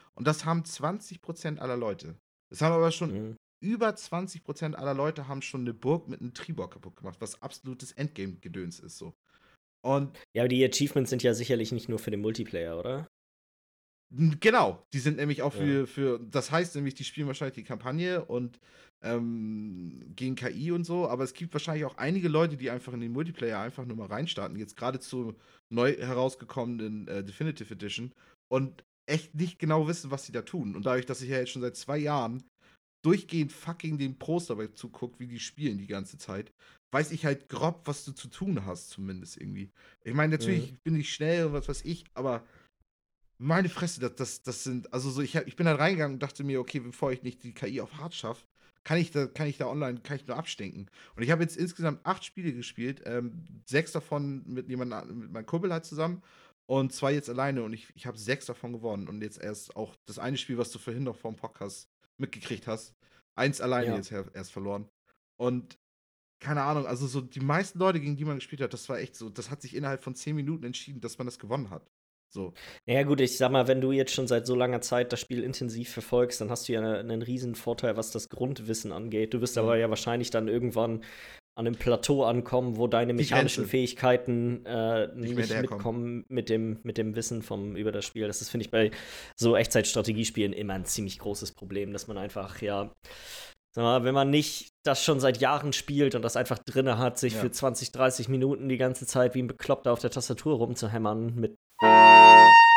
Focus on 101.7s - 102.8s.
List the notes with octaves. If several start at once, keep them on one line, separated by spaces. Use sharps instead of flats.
A2 F#3 A3 A#5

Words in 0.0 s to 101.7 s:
und das haben 20% aller Leute. Das haben aber schon mhm. über 20% aller Leute haben schon eine Burg mit einem Tribor kaputt gemacht, was absolutes Endgame-Gedöns ist so. Und ja, aber die Achievements sind ja sicherlich nicht nur für den Multiplayer, oder? Genau, die sind nämlich auch für, ja. für, das heißt nämlich, die spielen wahrscheinlich die Kampagne und ähm, gegen KI und so, aber es gibt wahrscheinlich auch einige Leute, die einfach in den Multiplayer einfach nur mal reinstarten, jetzt gerade zur neu herausgekommenen äh, Definitive Edition und echt nicht genau wissen, was sie da tun. Und dadurch, dass ich ja jetzt schon seit zwei Jahren durchgehend fucking den Pros dabei zuguckt, wie die spielen die ganze Zeit, weiß ich halt grob, was du zu tun hast, zumindest irgendwie. Ich meine, natürlich mhm. bin ich schnell und was weiß ich, aber meine Fresse, das, das, das sind, also so, ich, ich bin da reingegangen und dachte mir, okay, bevor ich nicht die KI auf hart schaffe, kann ich da, kann ich da online, kann ich nur abstinken. Und ich habe jetzt insgesamt acht Spiele gespielt, ähm, sechs davon mit jemandem, mit meinem Kumpel halt zusammen und zwei jetzt alleine und ich, ich habe sechs davon gewonnen und jetzt erst auch das eine Spiel, was du vorhin noch vor dem Podcast mitgekriegt hast, eins alleine ja. jetzt erst verloren. Und keine Ahnung, also so die meisten Leute, gegen die man gespielt hat, das war echt so, das hat sich innerhalb von zehn Minuten entschieden, dass man das gewonnen hat. So. Ja gut, ich sag mal, wenn du jetzt schon seit so langer Zeit das Spiel intensiv verfolgst, dann hast du ja einen riesen Vorteil, was das Grundwissen angeht. Du wirst aber ja wahrscheinlich dann irgendwann an einem Plateau ankommen, wo deine mechanischen Fähigkeiten äh, nicht, nicht mitkommen mit dem, mit dem Wissen vom, über das Spiel. Das ist, finde ich, bei so Echtzeitstrategiespielen immer ein ziemlich großes Problem, dass man einfach, ja, mal, wenn man nicht das schon seit Jahren spielt und das einfach drinne hat, sich ja. für 20, 30 Minuten die ganze Zeit wie ein Bekloppter auf der Tastatur rumzuhämmern mit